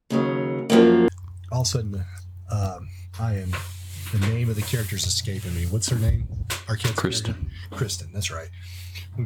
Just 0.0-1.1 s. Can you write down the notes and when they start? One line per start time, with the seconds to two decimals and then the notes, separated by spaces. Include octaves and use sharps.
0.10 D#2 C#3 F#3
0.70 F#2 F3 A#3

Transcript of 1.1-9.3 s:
all of a sudden, um, I am the name of the character is escaping me. What's her name? Arquette's Kristen. character? Kristen. That's right. When